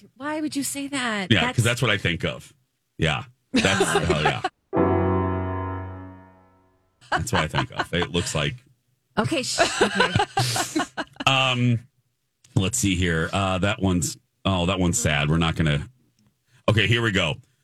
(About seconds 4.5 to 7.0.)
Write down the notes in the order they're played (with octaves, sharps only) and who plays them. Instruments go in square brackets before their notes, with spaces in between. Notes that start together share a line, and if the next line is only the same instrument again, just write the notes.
[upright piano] F#2 F#3 B3 E4 G4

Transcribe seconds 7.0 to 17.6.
That's what I think of. It looks like, okay. Sh- okay. um, let's see here. Uh, that one's, oh, that one's sad. We're not going to, okay, here we go.